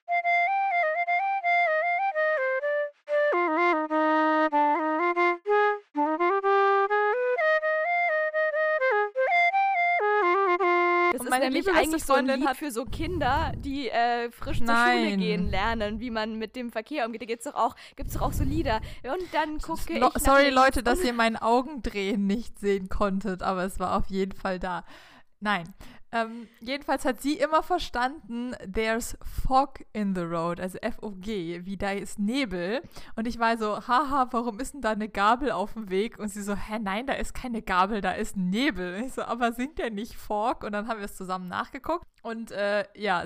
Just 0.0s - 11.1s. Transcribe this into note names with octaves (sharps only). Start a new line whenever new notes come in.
F5
F5
G5
F5
D#5
F5
F5
G5
F5
D#5
F5
G5
D#5
C5
D5
D5
F4
D#4
F4
D#4
D#4
D4
F4
D#4
F4
F4
G#4
D4
D#4
F4
G4
G4
G#4
B4
F5
D#5
D#5
F5
D#5
D#5
D5
D#5
C5
G#4
C5
G5
F5
G5
F5
G#4
F4
G4
F4
G4
F4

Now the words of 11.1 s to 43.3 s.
Das Und ist meine nämlich eigentlich so ein Lied hat- für so Kinder, die äh, frisch zur Schule Nein. gehen lernen, wie man mit dem Verkehr umgeht. Da gibt's doch auch, gibt's doch auch so Lieder. Und dann gucke Lo ich. sorry, Leute, dass ihr mein Augendrehen nicht sehen konntet, aber es war auf jeden Fall da. Nein. Ähm, jedenfalls hat sie immer verstanden, there's fog in the road, also F-O-G, wie da ist Nebel. Und ich war so, haha, warum ist denn da eine Gabel auf dem Weg? Und sie so, hä, nein, da ist keine Gabel, da ist Nebel. Und ich so, aber singt der nicht Fog? Und dann haben wir es zusammen nachgeguckt. Und äh, ja,